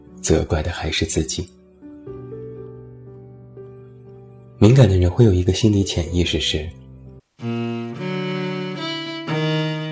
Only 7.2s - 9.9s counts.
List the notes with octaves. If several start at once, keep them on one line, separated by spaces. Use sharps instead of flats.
A#2
D3 F#3
E4
D#3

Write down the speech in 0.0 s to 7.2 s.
责怪的还是自己。敏感的人会有一个心理潜意识是，